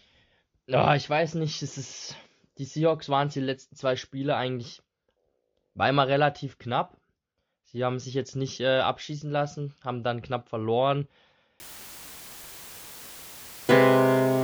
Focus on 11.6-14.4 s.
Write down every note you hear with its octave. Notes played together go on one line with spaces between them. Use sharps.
C3 G#3 B4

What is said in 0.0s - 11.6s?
Ja, ich weiß nicht, es ist, die Seahawks waren die letzten zwei Spiele eigentlich, war immer relativ knapp. Sie haben sich jetzt nicht äh, abschießen lassen, haben dann knapp verloren.